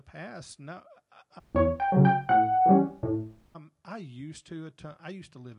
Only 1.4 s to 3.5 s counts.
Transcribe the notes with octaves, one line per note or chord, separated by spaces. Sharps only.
E2 C#5
G5
C#3 F#3
G5
A2 F#5
E3 G3 C#4
A2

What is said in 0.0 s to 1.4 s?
past, no, I-